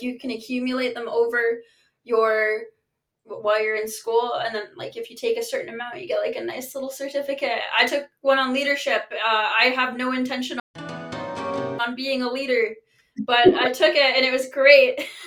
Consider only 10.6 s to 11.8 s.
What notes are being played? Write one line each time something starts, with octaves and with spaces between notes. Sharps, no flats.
E3 D4
B3
F#3 C4 D#4 F4
F#3 A#3 C#4 G4
C3 D#4 G4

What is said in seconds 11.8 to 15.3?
on being a leader but I took it and it was great.